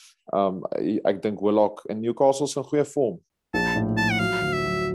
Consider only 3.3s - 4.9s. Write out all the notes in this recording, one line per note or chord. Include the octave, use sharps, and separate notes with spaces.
A#1 A5
A2
F3 A5
F#5
F#3 F5
D2
E5
F#3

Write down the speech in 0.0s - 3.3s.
Um ek dink Holak in Newcastle se goeie vorm.